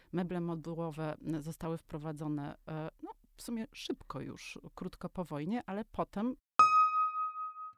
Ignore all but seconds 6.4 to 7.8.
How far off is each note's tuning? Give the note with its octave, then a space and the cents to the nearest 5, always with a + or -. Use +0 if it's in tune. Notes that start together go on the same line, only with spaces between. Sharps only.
D#6 +15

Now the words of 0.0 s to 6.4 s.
meble modułowe zostały wprowadzone e, no, w sumie szybko już, krótko po wojnie, ale potem